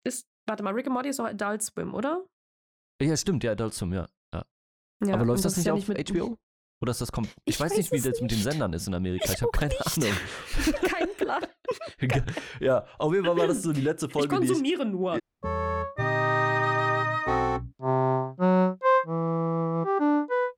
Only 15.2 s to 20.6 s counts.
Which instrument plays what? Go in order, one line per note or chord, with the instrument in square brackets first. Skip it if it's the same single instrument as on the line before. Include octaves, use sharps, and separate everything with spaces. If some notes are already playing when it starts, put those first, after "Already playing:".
[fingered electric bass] E2 G3 [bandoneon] A4 [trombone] C#5
[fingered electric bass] A#2 D3 C4 [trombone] D#4 [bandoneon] G4 [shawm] D#5
[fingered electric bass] B1 C#4 [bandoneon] C4 F#4 A4
[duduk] C3
F#3
C5
E3
G4
D4
B4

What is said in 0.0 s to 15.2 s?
ist warte mal, Rick and Morty ist doch Adult Swim, oder? Ja, stimmt, ja, Adult Swim, ja. ja. Ja, aber läuft das, nicht ja auf mit- HBO? Oder ist das kommt? Ich, Ich weiß nicht, wie das mit den nicht. Sendern ist in Amerika. Ich, Ich habe keine nicht. Ahnung. Kein Plan. ja, auf jeden Fall war das so die letzte Ich Folge, die ich, konsumiere nur,